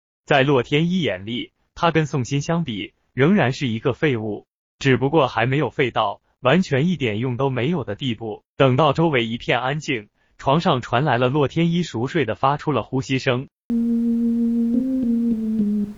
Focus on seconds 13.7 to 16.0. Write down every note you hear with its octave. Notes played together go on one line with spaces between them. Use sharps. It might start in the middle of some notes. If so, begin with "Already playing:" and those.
Already playing: A#3
C4
A#3
A3
G#3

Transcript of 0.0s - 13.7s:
在洛天依眼里，他跟宋鑫相比，仍然是一个废物。只不过还没有废到完全一点用都没有的地步。等到周围一片安静，床上传来了洛天依熟睡的发出了呼吸声，